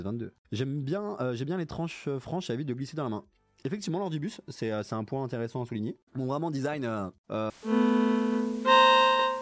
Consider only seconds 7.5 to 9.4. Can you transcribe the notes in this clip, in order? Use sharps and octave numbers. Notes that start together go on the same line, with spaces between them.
A3 B3
C5 A#5